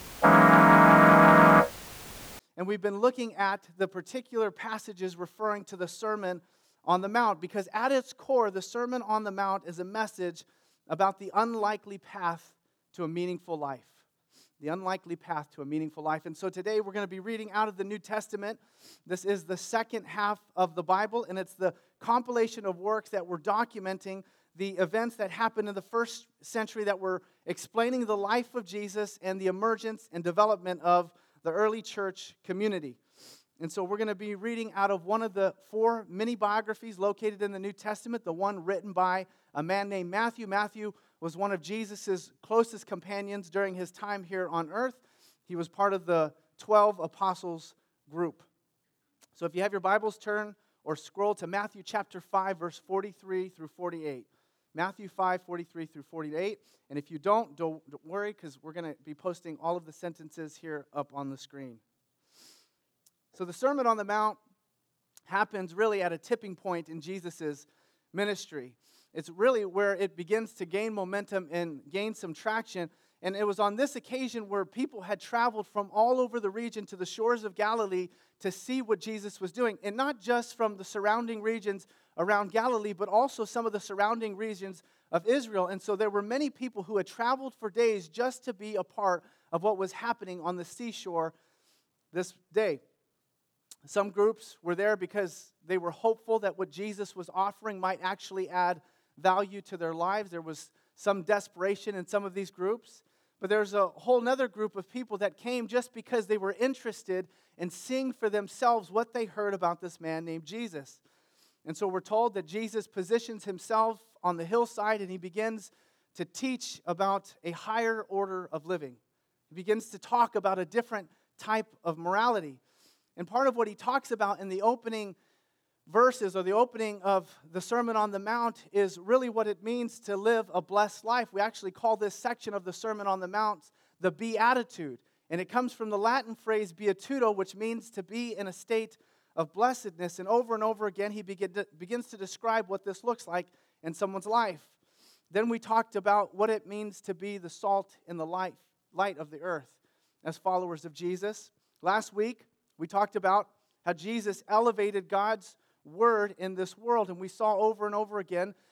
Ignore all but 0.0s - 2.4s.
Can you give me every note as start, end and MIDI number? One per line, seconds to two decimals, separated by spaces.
0.23 1.59 52
0.23 1.59 54
0.23 1.59 56
0.23 1.59 58
0.23 1.59 61
0.23 1.59 63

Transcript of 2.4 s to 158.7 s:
And we've been looking at the particular passages referring to the Sermon on the Mount, because at its core, the Sermon on the Mount is a message about the unlikely path to a meaningful life the unlikely path to a meaningful life. And so today we're going to be reading out of the New Testament. This is the second half of the Bible, and it's the compilation of works that were documenting the events that happened in the first century that were explaining the life of Jesus and the emergence and development of the early church community. And so we're going to be reading out of one of the four mini biographies located in the New Testament, the one written by a man named Matthew. Matthew was one of Jesus' closest companions during his time here on earth. He was part of the 12 apostles group. So if you have your Bibles, turn or scroll to Matthew chapter 5, verse 43 through 48. Matthew 5, 43 through 48. And if you don't, don't, don't worry, because we're going to be posting all of the sentences here up on the screen. So the Sermon on the Mount happens really at a tipping point in Jesus' ministry. It's really where it begins to gain momentum and gain some traction. And it was on this occasion where people had traveled from all over the region to the shores of Galilee to see what Jesus was doing. And not just from the surrounding regions around Galilee, but also some of the surrounding regions of Israel. And so there were many people who had traveled for days just to be a part of what was happening on the seashore this day. Some groups were there because they were hopeful that what Jesus was offering might actually add value to their lives. There was some desperation in some of these groups. But there's a whole other group of people that came just because they were interested in seeing for themselves what they heard about this man named Jesus. And so we're told that Jesus positions himself on the hillside and he begins to teach about a higher order of living. He begins to talk about a different type of morality. And part of what he talks about in the opening verses or the opening of the Sermon on the Mount is really what it means to live a blessed life. We actually call this section of the Sermon on the Mount the Beatitude. And it comes from the Latin phrase beatitudo, which means to be in a state of blessedness. And over and over again, he to, begins to describe what this looks like in someone's life. Then we talked about what it means to be the salt in the light, light of the earth as followers of Jesus. Last week, we talked about how Jesus elevated God's word in this world, and we saw over and over again